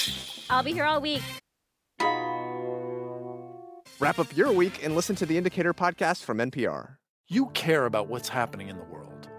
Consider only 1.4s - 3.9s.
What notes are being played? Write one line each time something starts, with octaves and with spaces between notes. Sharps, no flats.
B2 D#4 F4 F#4 G#4 F5 B5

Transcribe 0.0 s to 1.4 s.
I'll be here all week.